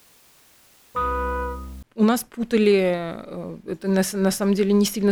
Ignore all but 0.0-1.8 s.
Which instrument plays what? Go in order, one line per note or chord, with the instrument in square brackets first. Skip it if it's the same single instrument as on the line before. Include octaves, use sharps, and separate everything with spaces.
[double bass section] C2 [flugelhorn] B4 [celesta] D#6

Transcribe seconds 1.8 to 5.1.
у нас путали, э, это на, на самом деле не сильно